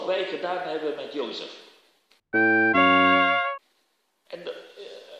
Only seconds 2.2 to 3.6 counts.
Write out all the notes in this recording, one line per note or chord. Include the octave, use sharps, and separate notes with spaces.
A2 G5
F#2 C#5 F5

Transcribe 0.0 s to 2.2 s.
wij gedaan hebben met Jozef.